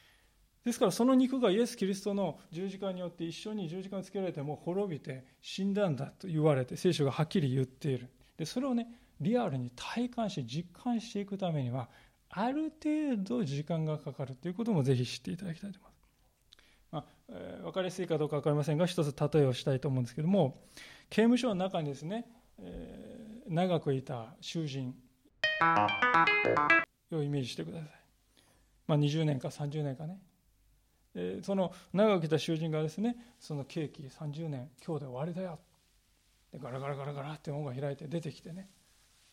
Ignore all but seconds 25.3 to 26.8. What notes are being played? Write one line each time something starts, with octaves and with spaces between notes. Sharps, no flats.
D#5
E3
G#2
G5
B3
E3
G#4
A#1
D3
E4